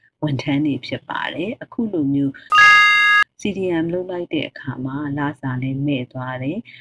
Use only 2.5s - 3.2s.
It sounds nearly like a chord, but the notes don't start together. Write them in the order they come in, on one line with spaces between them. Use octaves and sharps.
D#6 F7 G#6 C7